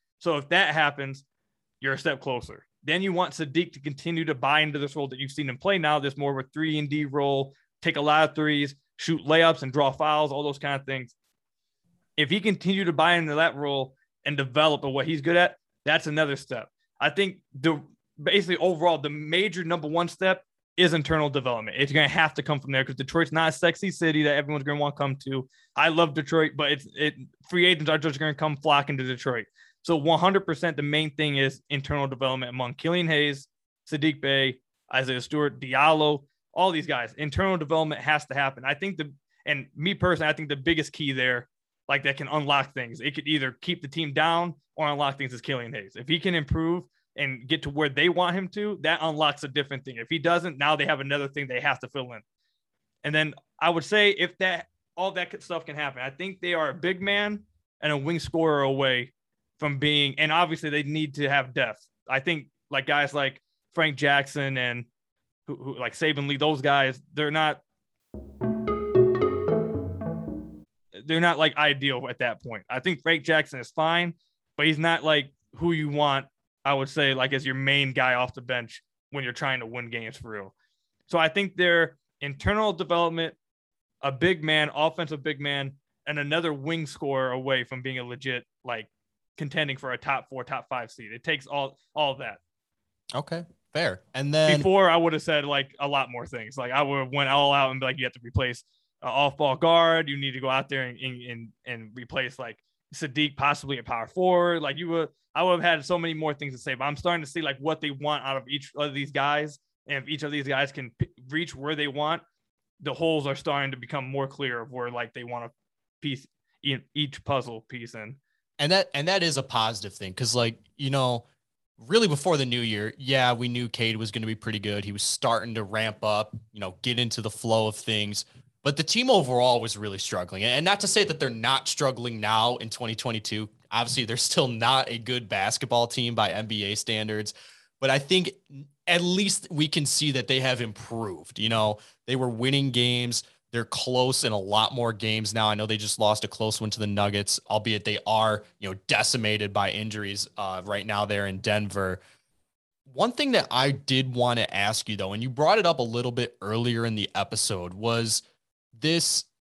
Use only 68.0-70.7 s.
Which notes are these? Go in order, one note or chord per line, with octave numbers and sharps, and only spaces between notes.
C#2
B2 A3
C#2 G#4
B2 A3 F#4
F#4
F#2 G#4
E3 A3 A4
F#2
E3 A3
B1